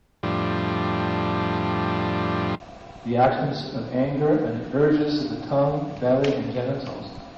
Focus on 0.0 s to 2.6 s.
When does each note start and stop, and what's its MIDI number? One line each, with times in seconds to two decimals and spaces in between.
0.23 2.55 41
0.23 2.55 45
0.23 2.55 53
0.23 2.55 55
0.23 2.55 62